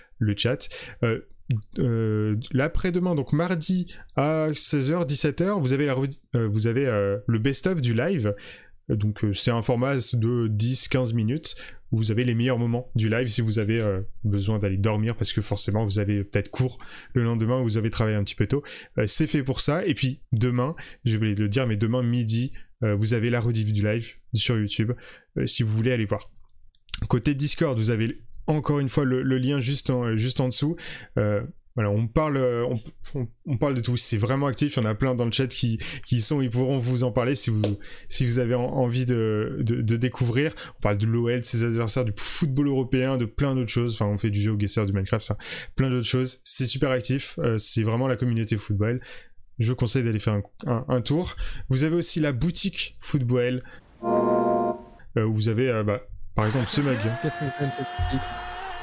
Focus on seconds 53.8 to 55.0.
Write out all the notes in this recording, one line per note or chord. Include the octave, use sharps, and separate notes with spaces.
B2 G#3 A#3 F4